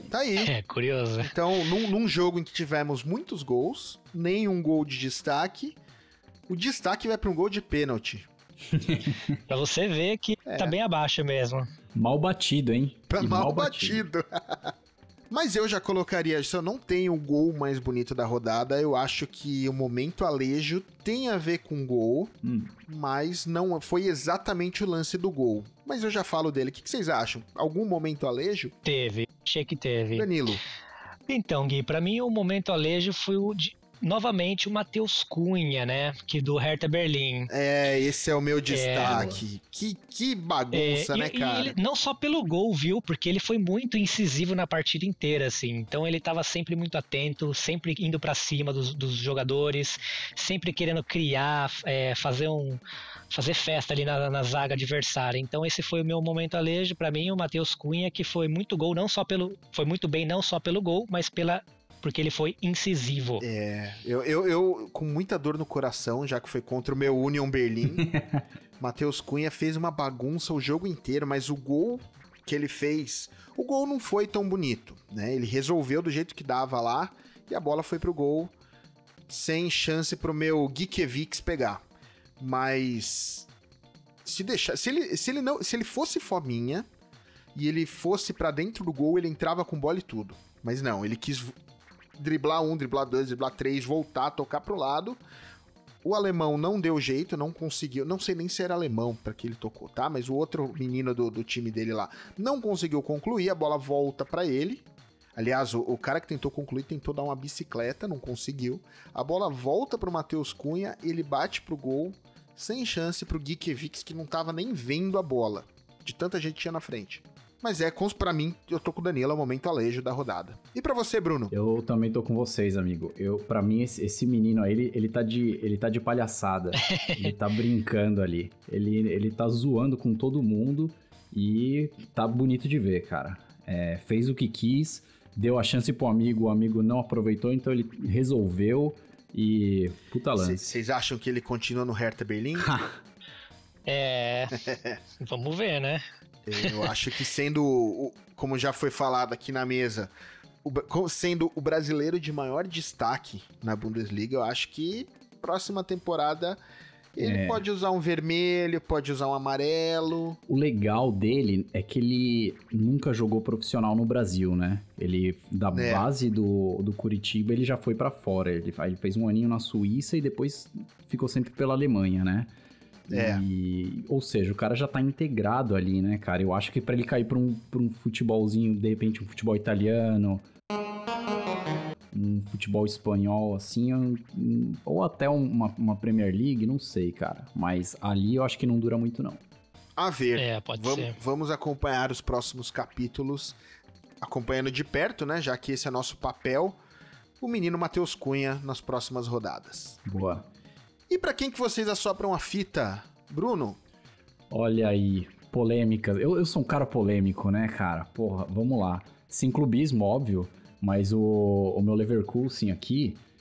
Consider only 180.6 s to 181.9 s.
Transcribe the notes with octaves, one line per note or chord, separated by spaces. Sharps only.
G#3
A#3
G#3
F#3
D#3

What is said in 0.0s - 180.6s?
Tá aí. É, curioso. Então, num, num jogo em que tivemos muitos gols, nenhum gol de destaque, o destaque vai para um gol de pênalti. Pra você ver que tá bem abaixo mesmo. Mal batido, hein? Pra E mal, batido. Mas eu já colocaria, se eu não tenho o gol mais bonito da rodada, eu acho que o momento Alejo tem a ver com gol, Hum. mas não foi exatamente o lance do gol. Mas eu já falo dele. O que vocês acham? Algum momento Alejo? Teve, achei que teve. Danilo. Então, Gui, pra mim o momento alejo foi o de, novamente o Matheus Cunha, né? Que do Hertha Berlim. É, esse é o meu destaque. Que, que bagunça, É, né, e- e cara? ele- não só pelo gol, viu? Porque ele foi muito incisivo na partida inteira, assim. Então ele tava sempre muito atento, sempre indo pra cima dos, dos jogadores, sempre querendo criar, é, fazer um fazer festa ali na, na zaga adversária. Então esse foi o meu momento alejo Pra mim o Matheus Cunha que foi muito gol, não só pelo foi muito bem não só pelo gol, mas pela porque ele foi incisivo. É, eu, eu, eu, com muita dor no coração, já que foi contra o meu Union Berlim, Matheus Cunha fez uma bagunça o jogo inteiro, mas o gol que ele fez, o gol não foi tão bonito, né? Ele resolveu do jeito que dava lá e a bola foi pro gol sem chance pro meu Gikiewicz pegar. Mas se deixar, se ele, se ele não, se ele fosse fominha e ele fosse pra dentro do gol, ele entrava com bola e tudo. Mas não, ele quis driblar um, driblar dois, driblar três, voltar, tocar pro lado. O alemão não deu jeito, não conseguiu. Não sei nem se era alemão para que ele tocou, tá? Mas o outro menino do, do time dele lá não conseguiu concluir. A bola volta para ele. Aliás, o, o cara que tentou concluir tentou dar uma bicicleta, não conseguiu. A bola volta pro Matheus Cunha, ele bate pro gol, sem chance pro Gikiewicz, que não tava nem vendo a bola. De tanta gente tinha na frente. Mas é, pra mim, eu tô com o Danilo, é o momento alejo da rodada. E pra você, Bruno? Eu também tô com vocês, amigo. Eu, para mim esse, esse menino aí, ele, ele tá de ele tá de palhaçada. ele tá brincando ali. Ele ele tá zoando com todo mundo e tá bonito de ver, cara. É, fez o que quis, deu a chance pro amigo, o amigo não aproveitou, então ele resolveu e puta lance. Vocês acham que ele continua no Hertha Berlim? É. Vamos ver, né? Eu acho que sendo, como já foi falado aqui na mesa, o sendo o brasileiro de maior destaque na Bundesliga, eu acho que próxima temporada ele É. pode usar um vermelho, pode usar um amarelo. O legal dele é que ele nunca jogou profissional no Brasil, né? Ele, da É. base do, do Curitiba, ele já foi pra fora. Ele, ele fez um aninho na Suíça e depois ficou sempre pela Alemanha, né? É. E- ou seja, o cara já tá integrado ali, né, cara? Eu acho que pra ele cair pra um, pra um futebolzinho, de repente um futebol italiano,